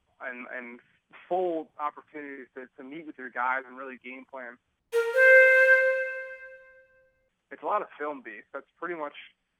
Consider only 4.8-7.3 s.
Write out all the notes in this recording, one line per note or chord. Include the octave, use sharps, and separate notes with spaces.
A#4
C5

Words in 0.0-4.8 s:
and and full opportunities to, to meet with your guys and really game plan.